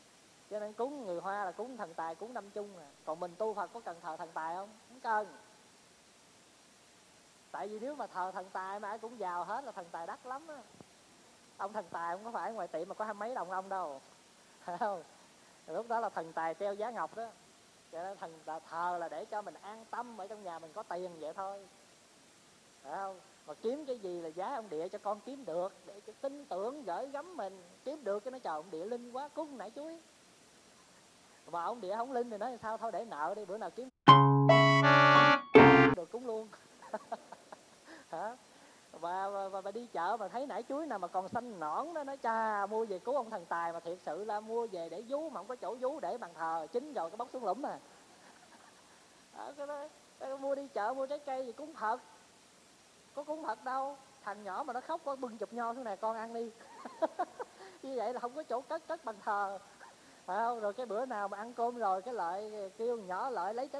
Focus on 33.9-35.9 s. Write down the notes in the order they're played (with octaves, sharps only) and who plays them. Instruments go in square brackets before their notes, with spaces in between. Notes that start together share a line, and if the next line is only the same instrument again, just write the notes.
[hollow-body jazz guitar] C#3 C6
[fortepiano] E5 [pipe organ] B5 C#6
[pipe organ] C#4 D4 D5
[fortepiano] C#6
[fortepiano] C2 C#3 [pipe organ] F4 G4 [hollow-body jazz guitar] A4